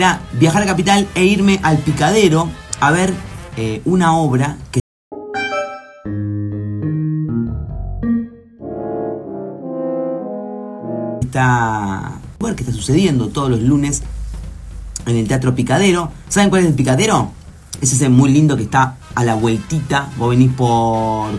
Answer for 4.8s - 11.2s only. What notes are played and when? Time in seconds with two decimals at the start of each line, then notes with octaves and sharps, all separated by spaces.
5.12 G#4
5.34 G5 G6
5.51 D5 E6
6.05 G#2
6.52 G#2
6.82 D#3
7.29 A#2
7.47 D1
7.69 F#1
8.03 A#3
8.60 A1 D2 A2 G#3 C#4 F4
9.21 G2 C#3 E3
9.59 E3 F3 B3 C4
10.19 G#3 B3
10.80 A#2 E3 G#3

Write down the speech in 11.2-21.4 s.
está, bueno, que está sucediendo todos los lunes en el Teatro Picadero. ¿Saben cuál es el Picadero? Es ese muy lindo que está a la vueltita. Vos venís por